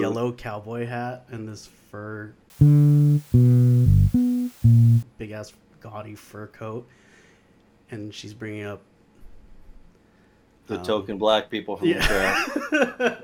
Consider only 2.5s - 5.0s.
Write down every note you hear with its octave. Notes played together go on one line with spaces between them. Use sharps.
D3
B2
G1
B3
A#2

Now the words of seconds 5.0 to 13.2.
big ass gaudy fur coat, and she's bringing up The Um, token black people from the crowd.